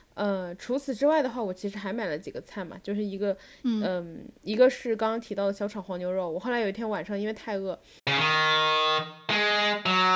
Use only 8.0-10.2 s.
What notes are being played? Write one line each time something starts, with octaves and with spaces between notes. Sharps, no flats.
C#3
D#3
G#3
F#3